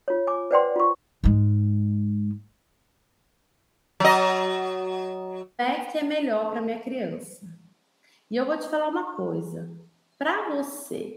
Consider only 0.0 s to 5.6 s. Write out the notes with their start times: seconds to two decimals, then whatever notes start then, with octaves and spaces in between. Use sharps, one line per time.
0.08 F4 C#5
0.27 G#5 D6
0.51 B4 C5 D5 F#5 G5 C6
0.76 F4 C#6
1.24 G#2 G#3
4.00 F#3 D#5